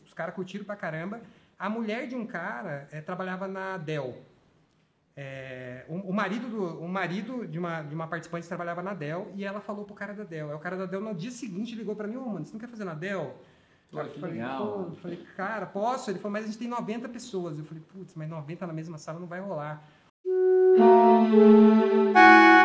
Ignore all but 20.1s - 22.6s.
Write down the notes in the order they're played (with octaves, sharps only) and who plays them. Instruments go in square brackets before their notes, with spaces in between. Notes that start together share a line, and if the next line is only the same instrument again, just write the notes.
[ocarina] F#4
[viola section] A3 [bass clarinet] A#3
[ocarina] G#4 [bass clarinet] A4
[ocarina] G4
[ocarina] E4 [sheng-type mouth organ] F#4 F#5 G#5